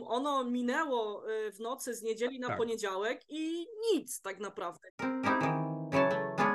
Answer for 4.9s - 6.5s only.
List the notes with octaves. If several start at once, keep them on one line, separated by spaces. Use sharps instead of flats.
C4 A#4
C4 D#4 E4 G4 A#4
D#3 E3
C#3 E3 F#3 C#5 A5
A3
G#3 B3 D4 F4 G#4 C#5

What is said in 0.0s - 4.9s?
Ono minęło w nocy z niedzieli na Tak. poniedziałek i nic tak naprawdę.